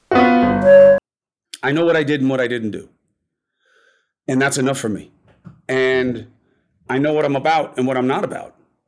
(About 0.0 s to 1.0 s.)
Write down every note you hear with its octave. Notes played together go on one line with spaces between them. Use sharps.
B3 F4 F#4
G1
C#5